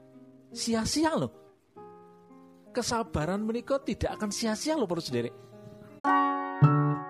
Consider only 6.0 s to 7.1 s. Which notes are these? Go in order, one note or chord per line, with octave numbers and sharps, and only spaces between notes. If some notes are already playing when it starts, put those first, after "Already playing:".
C#4 F#4 A#5
D3 E6